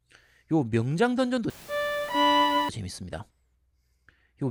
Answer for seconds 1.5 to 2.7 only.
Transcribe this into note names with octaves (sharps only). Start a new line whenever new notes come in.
D5
D4 B5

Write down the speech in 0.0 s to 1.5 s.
요 명장 dungeon도